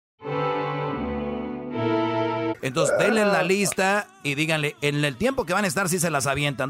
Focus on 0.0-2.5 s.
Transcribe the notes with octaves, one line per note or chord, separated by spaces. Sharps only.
D3 C#4 G4 A4 B4 C5
D2 B3
A#2 E4 A4 A#4